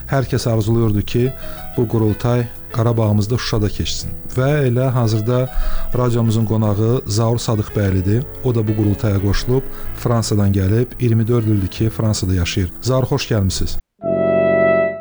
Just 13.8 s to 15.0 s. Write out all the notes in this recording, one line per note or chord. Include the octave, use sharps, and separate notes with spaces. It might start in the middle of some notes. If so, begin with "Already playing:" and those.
F#1 G3 E5